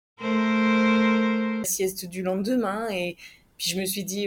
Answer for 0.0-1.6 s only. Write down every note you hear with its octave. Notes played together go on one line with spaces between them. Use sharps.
A3 A#4 C5